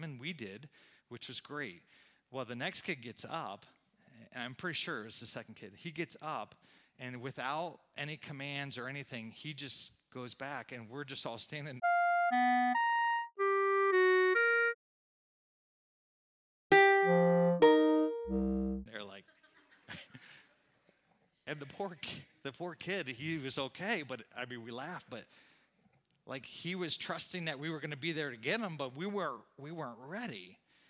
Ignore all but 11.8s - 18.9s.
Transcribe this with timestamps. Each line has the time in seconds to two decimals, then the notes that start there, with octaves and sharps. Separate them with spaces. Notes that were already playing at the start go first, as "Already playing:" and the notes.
11.83 F5
12.31 B3
12.75 A#5
13.39 G4
13.92 F#4
14.35 A#4
16.72 G4
17.05 F3
17.62 D#4 A#4
18.27 C2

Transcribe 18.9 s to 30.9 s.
there like. and the poor, the poor kid, he was okay, but I mean, we laughed, but like he was trusting that we were going to be there to get him, but we weren't, we weren't ready.